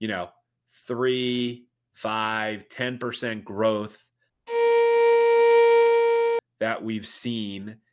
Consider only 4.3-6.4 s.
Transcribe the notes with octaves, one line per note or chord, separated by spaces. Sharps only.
A#4